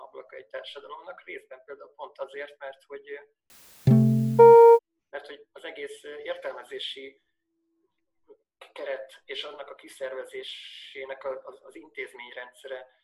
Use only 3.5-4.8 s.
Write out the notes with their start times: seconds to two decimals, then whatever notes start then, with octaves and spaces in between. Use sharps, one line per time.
3.87 C3 A3
4.39 A#4